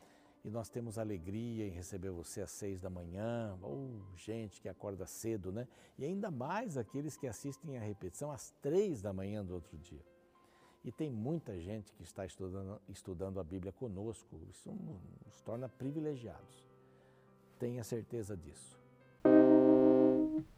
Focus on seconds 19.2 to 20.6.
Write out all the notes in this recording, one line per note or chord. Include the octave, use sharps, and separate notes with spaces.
C3 D#4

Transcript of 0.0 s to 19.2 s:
E nós temos alegria em receber você às seis da manhã, ou gente que acorda cedo, né? E ainda mais aqueles que assistem a repetição às três da manhã do outro dia. E tem muita gente que está estudando, estudando a Bíblia conosco, isso nos torna privilegiados. Tenha certeza disso.